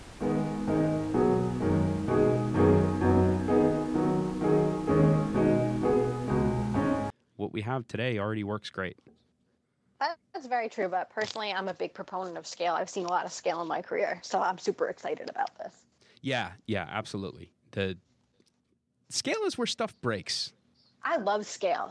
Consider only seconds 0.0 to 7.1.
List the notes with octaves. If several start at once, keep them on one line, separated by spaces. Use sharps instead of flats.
D#3 G#3 B3
G#2 D#3 G#3 D#4
B2 F#3 B3 G#4
F#2 D#3 G#3
B2 G#3 D#4 G#4
F#2 D#3 B3 G#4
F#2 F#3 B3 D#4
D#3 B3 D#4 G#4
D#3 F#3 B3
D#3 F#3 D#4 G#4
D#2 D#3 G#3 C#4 G#4
B2 G#3 D#4
B2 B3 G#4
C#2 B2 G#3
G#2 G#3 C#4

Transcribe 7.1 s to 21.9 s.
what we have today, already works great. That's very true, but personally, I'm a big proponent of scale. I've seen a lot of scale in my career, so I'm super excited about this. Yeah, yeah, absolutely. The scale is where stuff breaks. I love scale.